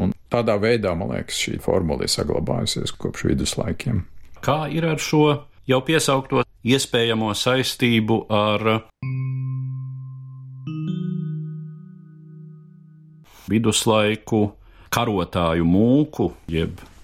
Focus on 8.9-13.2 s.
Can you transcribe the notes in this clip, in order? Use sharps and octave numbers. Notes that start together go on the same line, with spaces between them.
C3
D#3
F#3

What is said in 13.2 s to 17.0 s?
viduslaiku karotāju mūku, jeb